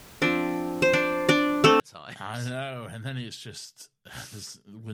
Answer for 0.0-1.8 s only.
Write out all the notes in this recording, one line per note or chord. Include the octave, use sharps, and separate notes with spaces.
F3 C4 D4 D5
C5
D4 D5
D4 D5
A3 C4 A4